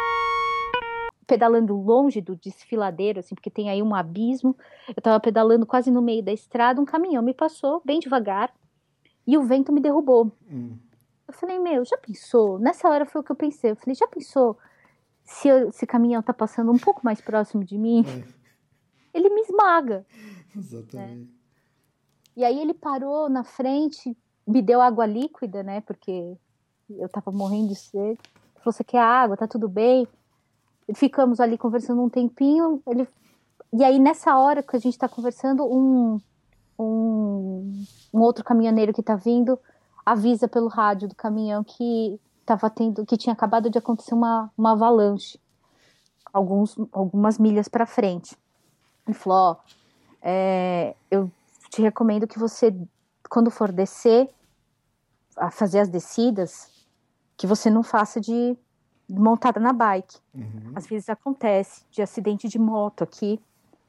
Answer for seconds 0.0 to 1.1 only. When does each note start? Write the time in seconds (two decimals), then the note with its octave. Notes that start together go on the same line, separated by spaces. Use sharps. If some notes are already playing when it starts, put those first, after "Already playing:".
Already playing: A#4 C#6
0.74 B4
0.82 A#4